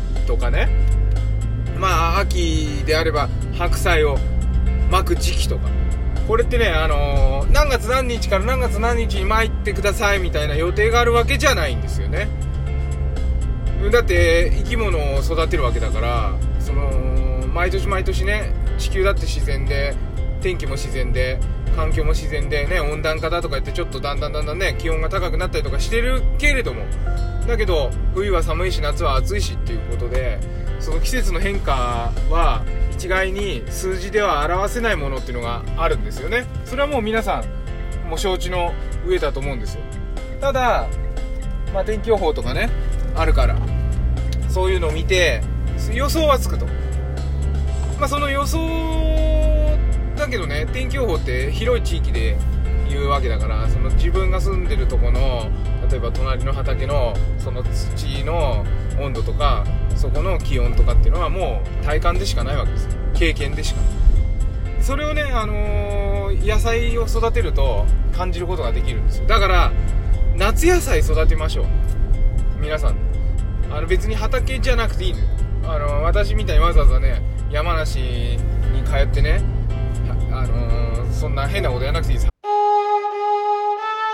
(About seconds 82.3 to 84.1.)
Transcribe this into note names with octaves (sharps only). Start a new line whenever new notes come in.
G#4
G#4
A4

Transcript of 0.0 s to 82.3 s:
とかね、まあ、秋であれば白菜をまく時期とか。これってね、あのー何月何日から何月何日に巻いてくださいみたいな予定があるわけじゃないんですよね。だって生き物を育てるわけだからその毎年毎年ね地球だって自然で天気も自然で環境も自然でね温暖化だとか言ってちょっとだんだんだんだんね気温が高くなったりとかしてるけれども。だけど冬は寒いし夏は暑いしっていうことでその季節の変化は一概に数字では表せないものっていうのがあるんですよね。それはもう皆さんも承知の上だと思うんですよ。ただまあ、天気予報とかねあるからそういうのを見て予想はつくと。まあその予想だけどね天気予報って広い地域で言うわけだからその自分が住んでるとこの例えば隣の畑のその土の温度とかそこの気温とかっていうのはもう体感でしかないわけです。経験でしか。それをね、あのー野菜を育てると感じることができるんですよ。だから夏野菜育てましょう。皆さん。あの別に畑じゃなくていいのよ。あの私みたいにわざわざね山梨に通ってねあのーそんな変なことやらなくていいです。